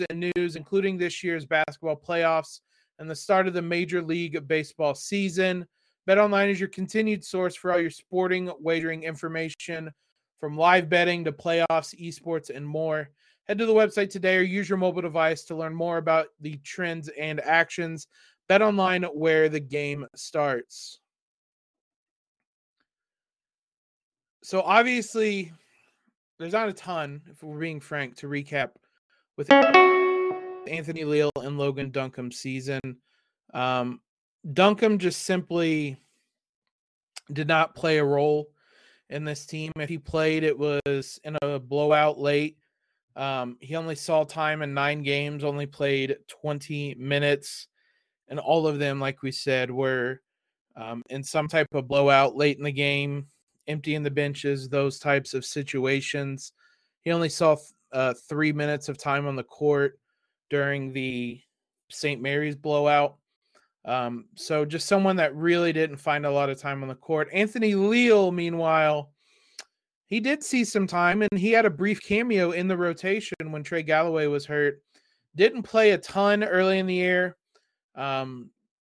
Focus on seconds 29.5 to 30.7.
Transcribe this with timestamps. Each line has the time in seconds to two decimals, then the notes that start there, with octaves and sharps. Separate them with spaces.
29.51 C#4
29.62 E5
29.74 F#4